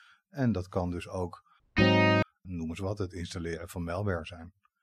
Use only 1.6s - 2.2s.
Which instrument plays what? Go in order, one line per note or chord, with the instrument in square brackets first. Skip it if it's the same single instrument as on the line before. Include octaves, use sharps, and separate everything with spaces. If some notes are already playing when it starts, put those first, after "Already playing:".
[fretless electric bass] G#2 F#3 C4 [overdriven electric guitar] D#4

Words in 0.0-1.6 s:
En dat kan dus ook,